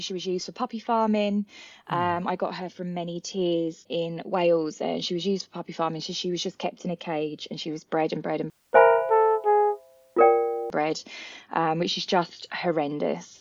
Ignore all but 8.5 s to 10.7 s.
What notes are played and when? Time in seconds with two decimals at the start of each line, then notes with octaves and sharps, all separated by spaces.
8.74 A#4 C5 E5 G#5 B5
9.11 A4
9.46 G#4
10.16 F4 A#4 D5 G5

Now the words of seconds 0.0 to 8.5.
She was used for puppy farming. Um, I got her from Many Tears in Wales, and she was used for puppy farming. So she was just kept in a cage, and she was bred and bred and